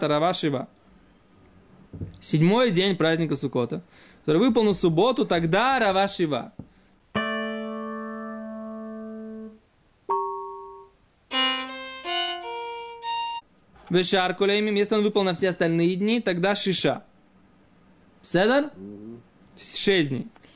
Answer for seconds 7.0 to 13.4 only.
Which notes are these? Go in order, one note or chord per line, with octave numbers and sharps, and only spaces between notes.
A3 D5
G4 A#5 C#6
C4 B4
C5
F4 F#5
A#4
A#5